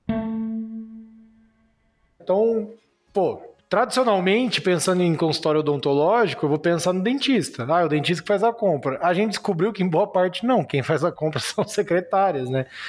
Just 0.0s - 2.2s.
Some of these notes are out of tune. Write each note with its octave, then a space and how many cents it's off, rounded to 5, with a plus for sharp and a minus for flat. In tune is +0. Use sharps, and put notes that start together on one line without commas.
A3 +20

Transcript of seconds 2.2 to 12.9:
Então, pô, Tradicionalmente, pensando em consultório odontológico, eu vou pensar no dentista. Ah, é o dentista que faz a compra. A gente descobriu que em boa parte não, quem faz a compra são secretárias, né?